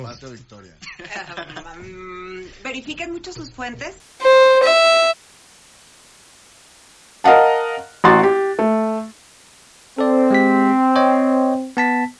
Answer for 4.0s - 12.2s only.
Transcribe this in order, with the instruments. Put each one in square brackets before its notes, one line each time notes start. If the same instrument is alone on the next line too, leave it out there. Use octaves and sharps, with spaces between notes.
[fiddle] C5
E5
[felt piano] A#4 D#5 F5 F#5 A5
A1 F#4 A#5 C6 A6
G4
A3
[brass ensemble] C4 [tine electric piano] A4 D5
[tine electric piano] G#3 G4 B6
C#5 D#5 G5
B3 A5 B6